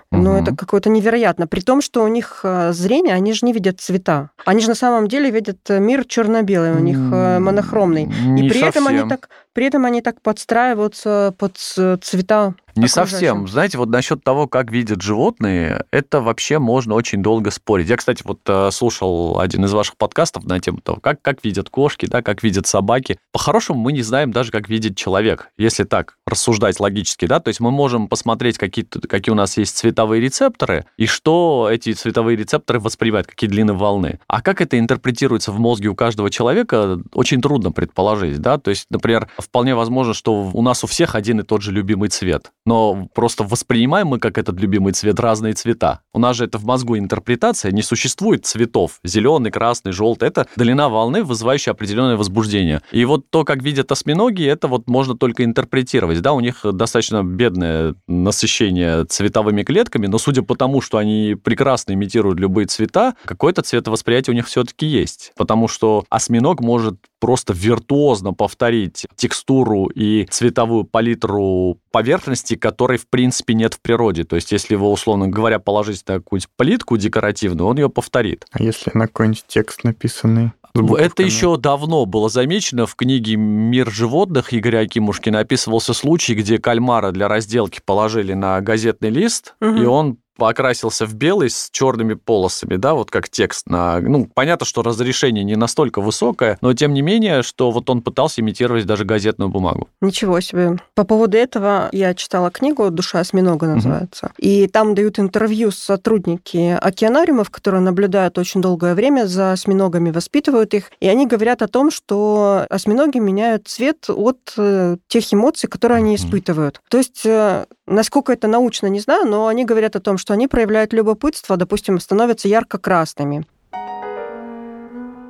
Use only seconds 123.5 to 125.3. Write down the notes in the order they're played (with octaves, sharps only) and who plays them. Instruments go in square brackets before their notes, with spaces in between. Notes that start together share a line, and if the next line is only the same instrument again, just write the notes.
[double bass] G#3 [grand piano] F#5 A#5
[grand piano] F#5 A#5
G#4 B4
A#4 D5
[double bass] A#3
B3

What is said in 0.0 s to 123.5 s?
Но это какое-то невероятно. При том, что у них зрение, они же не видят цвета. Они же на самом деле видят мир черно-белый, у них монохромный. Не И при совсем. этом они так при этом они так подстраиваются под цвета не совсем. Знаете, вот насчет того, как видят животные, это вообще можно очень долго спорить. Я, кстати, вот э, слушал один из ваших подкастов на тему того, как, как видят кошки, да, как видят собаки. По-хорошему, мы не знаем даже, как видит человек, если так рассуждать логически, да, то есть мы можем посмотреть, какие, какие у нас есть цветовые рецепторы, и что эти цветовые рецепторы воспринимают, какие длины волны. А как это интерпретируется в мозге у каждого человека, очень трудно предположить, да, то есть, например, вполне возможно, что у нас у всех один и тот же любимый цвет но просто воспринимаем мы как этот любимый цвет разные цвета. У нас же это в мозгу интерпретация, не существует цветов. Зеленый, красный, желтый. Это длина волны, вызывающая определенное возбуждение. И вот то, как видят осьминоги, это вот можно только интерпретировать. Да, у них достаточно бедное насыщение цветовыми клетками, но судя по тому, что они прекрасно имитируют любые цвета, какое-то цветовосприятие у них все-таки есть. Потому что осьминог может просто виртуозно повторить текстуру и цветовую палитру поверхности, которой, в принципе, нет в природе. То есть, если его, условно говоря, положить на какую-нибудь плитку декоративную, он ее повторит. А если на какой-нибудь текст написанный? Это еще давно было замечено в книге «Мир животных» Игоря Акимушкина описывался случай, где кальмара для разделки положили на газетный лист, угу. и он покрасился в белый с черными полосами, да, вот как текст на... Ну, понятно, что разрешение не настолько высокое, но тем не менее, что вот он пытался имитировать даже газетную бумагу. Ничего себе. По поводу этого я читала книгу «Душа осьминога» называется. Угу. И там дают интервью сотрудники океанариумов, которые наблюдают очень долгое время за осьминогами, воспитывают их, и они говорят о том, что осьминоги меняют цвет от э, тех эмоций, которые они испытывают. То есть э, Насколько это научно, не знаю, но они говорят о том, что они проявляют любопытство, допустим, становятся ярко-красными.